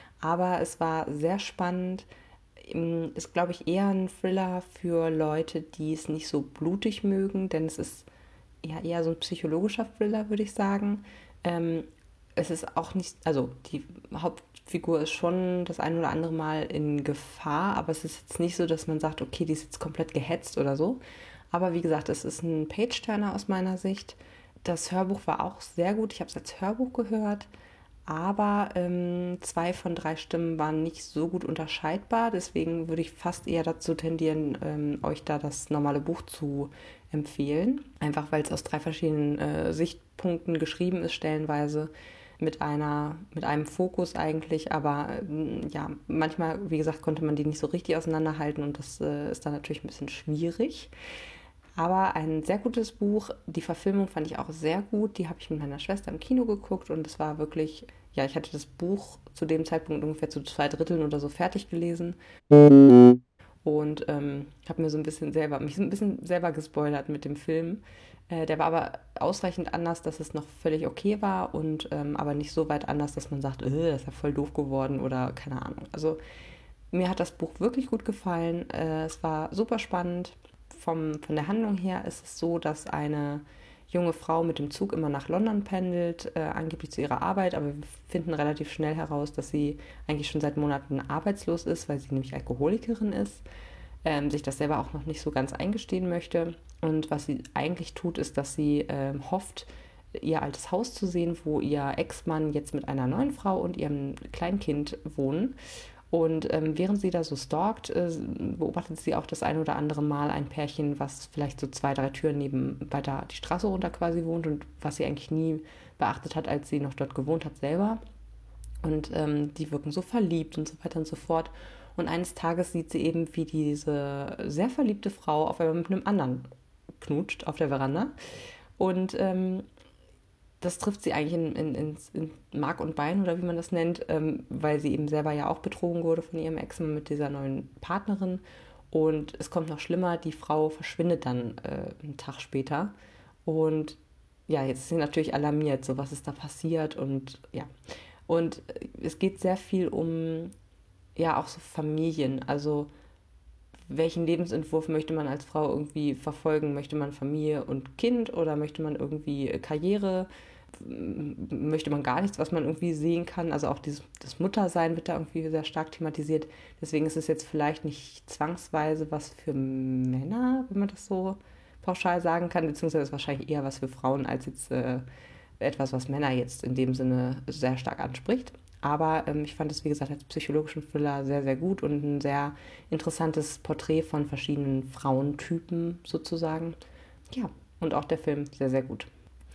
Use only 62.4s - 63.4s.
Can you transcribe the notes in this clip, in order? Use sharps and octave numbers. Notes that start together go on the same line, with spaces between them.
D3
C#3
B2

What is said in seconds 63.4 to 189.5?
und ähm, habe mir so ein bisschen selber, mich so ein bisschen selber gespoilert mit dem Film. Äh, der war aber ausreichend anders, dass es noch völlig okay war und ähm, aber nicht so weit anders, dass man sagt, äh, das ist ja voll doof geworden oder keine Ahnung. Also mir hat das Buch wirklich gut gefallen. Äh, es war super spannend. Vom, von der Handlung her ist es so, dass eine junge Frau mit dem Zug immer nach London pendelt, äh, angeblich zu ihrer Arbeit, aber wir finden relativ schnell heraus, dass sie eigentlich schon seit Monaten arbeitslos ist, weil sie nämlich Alkoholikerin ist. ähm, sich das selber auch noch nicht so ganz eingestehen möchte. Und was sie eigentlich tut, ist, dass sie ähm, hofft, ihr altes Haus zu sehen, wo ihr Ex-Mann jetzt mit einer neuen Frau und ihrem Kleinkind wohnen. Und ähm, während sie da so stalkt, äh, beobachtet sie auch das ein oder andere Mal ein Pärchen, was vielleicht so zwei, drei Türen neben weiter die Straße runter quasi wohnt und was sie eigentlich nie beachtet hat, als sie noch dort gewohnt hat selber. Und ähm, die wirken so verliebt und so weiter und so fort. Und eines Tages sieht sie eben, wie diese sehr verliebte Frau auf einmal mit einem anderen knutscht auf der Veranda. Und ähm, das trifft sie eigentlich in, in, in, in, Mark und Bein oder wie man das nennt, ähm, weil sie eben selber ja auch betrogen wurde von ihrem Ex-Mann mit dieser neuen Partnerin. Und es kommt noch schlimmer, die Frau verschwindet dann äh, einen Tag später. Und ja, jetzt ist sie natürlich alarmiert, so was ist da passiert und ja. Und es geht sehr viel um, ja, auch so Familien. Also, welchen Lebensentwurf möchte man als Frau irgendwie verfolgen? Möchte man Familie und Kind oder möchte man irgendwie Karriere? Möchte man gar nichts, was man irgendwie sehen kann? Also auch dieses, das Muttersein wird da irgendwie sehr stark thematisiert. Deswegen ist es jetzt vielleicht nicht zwangsweise was für Männer, wenn man das so pauschal sagen kann, beziehungsweise ist wahrscheinlich eher was für Frauen als jetzt äh, etwas, was Männer jetzt in dem Sinne sehr stark anspricht. Aber ähm, ich fand es, wie gesagt, als psychologischen Thriller sehr, sehr gut und ein sehr interessantes Porträt von verschiedenen Frauentypen sozusagen. Ja, und auch der Film sehr, sehr gut.